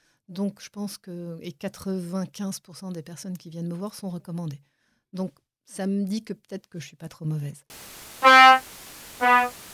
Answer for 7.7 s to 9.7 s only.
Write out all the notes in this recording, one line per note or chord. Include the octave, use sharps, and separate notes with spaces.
C4
B3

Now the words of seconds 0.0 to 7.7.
Donc, je pense que et 95% des personnes qui viennent me voir sont recommandées. Donc, ça me dit que peut-être que je suis pas trop mauvaise.